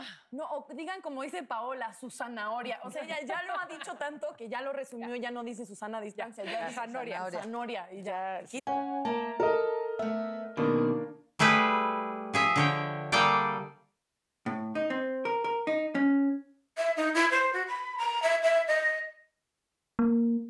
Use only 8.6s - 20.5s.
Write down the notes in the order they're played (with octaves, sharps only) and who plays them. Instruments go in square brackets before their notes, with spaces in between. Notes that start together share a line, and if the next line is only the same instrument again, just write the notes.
[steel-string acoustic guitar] C#4 [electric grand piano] C#5 F#5 G#5
[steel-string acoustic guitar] A#3 E5 [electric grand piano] A5 A#5
[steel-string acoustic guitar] A4 [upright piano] A#4 D#5
[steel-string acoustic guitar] A3 B3 [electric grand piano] E5
[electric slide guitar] B2 D#3 [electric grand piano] A#3 D4 A#4 [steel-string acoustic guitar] G#4
[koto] G3 A3 E4 G#4 B4
F3 G#4 E5
D3 C#5 G5
G3 A#3 G#4 A4 D5 G5
[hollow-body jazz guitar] A2
D#4
C4
A#4
A#4
D#4
C#4
[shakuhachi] E5
D#4
E4
C5
F#4
B5
A#5
E5
E5
D#5
[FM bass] A#3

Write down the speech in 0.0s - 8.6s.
No, o digan como dice Paola, su zanahoria. O sea, ella ya lo ha dicho tanto que ya lo resumió, ya no dice Susana a distancia, ya, dice Zanoria. Zanoria. y ya, sí.